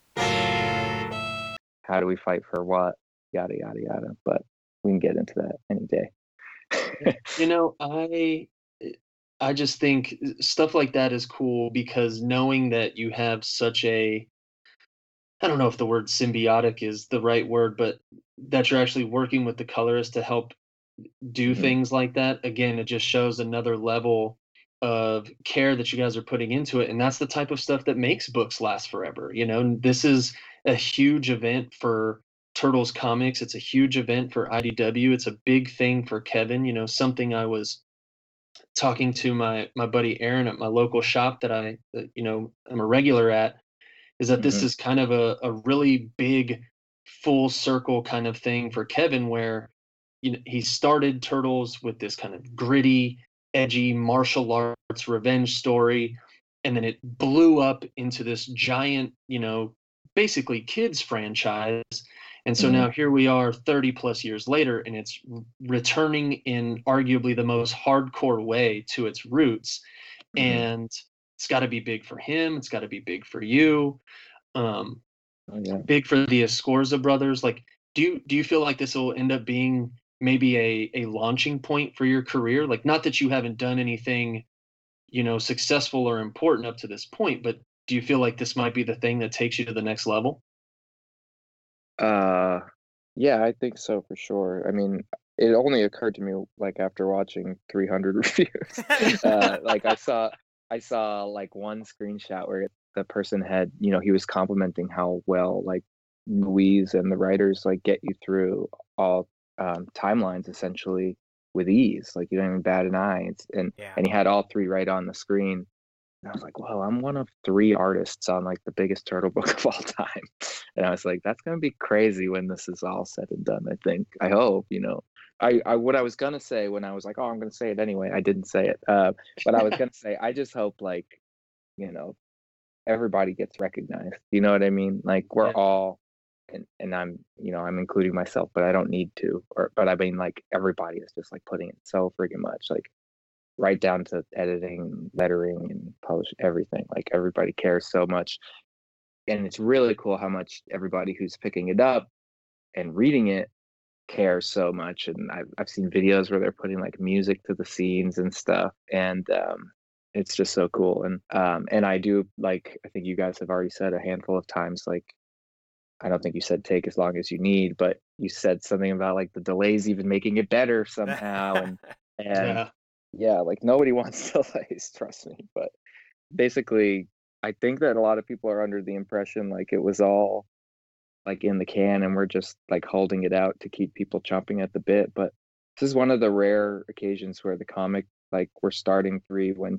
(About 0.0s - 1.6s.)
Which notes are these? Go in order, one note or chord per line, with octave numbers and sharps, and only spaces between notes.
F#1 A2 F#3 A#3 F4 A4 A#4
E5